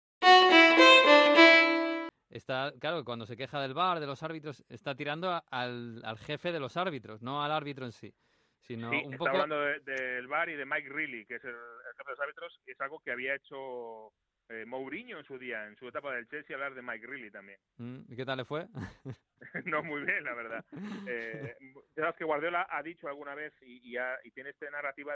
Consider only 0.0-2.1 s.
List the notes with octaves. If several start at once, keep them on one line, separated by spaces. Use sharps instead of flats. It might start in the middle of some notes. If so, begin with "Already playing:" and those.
F#4
E4
C5
D4
E4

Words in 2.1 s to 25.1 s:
está, claro, cuando se queja del bar, de los árbitros, está tirando al, al jefe de los árbitros, no al árbitro en sí. Sino Sí, un está poco... hablando de- del VAR y de Mike Reilly, que es el, el jefe de los árbitros, es algo que había hecho eh, Mourinho en su día, en su etapa del Chelsea, hablar de Mike Reilly también. Mm, ¿Y qué tal le fue? no muy bien, la verdad. Eh, ya sabes que Guardiola ha dicho alguna vez y, y, ha- y tiene esta narrativa